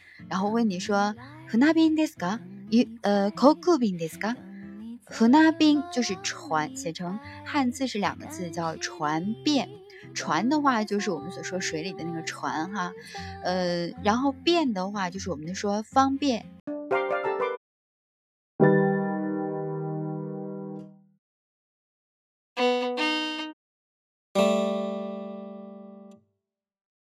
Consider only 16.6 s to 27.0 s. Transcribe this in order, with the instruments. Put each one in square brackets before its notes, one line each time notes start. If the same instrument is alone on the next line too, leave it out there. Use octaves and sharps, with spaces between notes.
[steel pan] D4
G4 C5 F5 A#5 C6 D6
C5 D5 F5
G4 A4 A5 A#5 E6
A#4 B4 C6 D6
[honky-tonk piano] D#3 G3 B4 A6
[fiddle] B3
D#4
[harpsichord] G3 A3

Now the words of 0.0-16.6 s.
然后问你说，船便ですか？一呃，航空便ですか？船便就是船，写成汉字是两个字，叫船变。船的话就是我们所说水里的那个船哈，呃，然后变的话就是我们说方便、